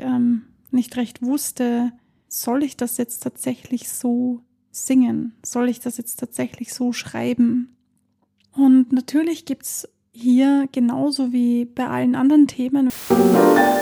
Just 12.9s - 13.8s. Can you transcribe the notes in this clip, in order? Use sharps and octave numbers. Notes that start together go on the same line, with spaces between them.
F#3 A#3 B3 G4
A3 B3 D4 F4 G4 A#4
D5 G5 A6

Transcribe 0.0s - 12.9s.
ähm, nicht recht wusste, soll ich das jetzt tatsächlich so singen? Soll ich das jetzt tatsächlich so schreiben? Und natürlich gibt's hier genauso wie bei allen anderen Themen,